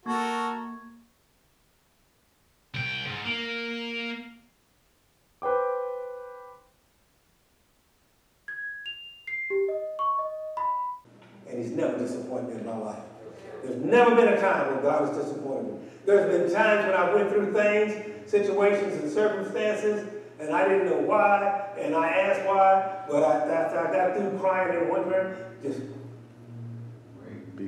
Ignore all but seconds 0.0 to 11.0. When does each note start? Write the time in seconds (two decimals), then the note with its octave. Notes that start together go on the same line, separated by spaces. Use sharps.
0.06 A#3 F#4 A4 A#4 C#6 G#6
2.74 C2 G5
3.06 G#2
3.25 A#3
5.42 B4 C5 G5 D6
8.48 G#6
8.86 F7
9.27 C7
9.50 G4
9.68 D#5
9.99 C#6
10.19 D#5
10.57 B5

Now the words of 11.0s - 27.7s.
And He's never disappointed me in my life. There's never been a time when God has disappointed me. There's been times when I went through things, situations and circumstances, and I didn't know why, and I asked why, but I, after I got through crying and wondering, just Be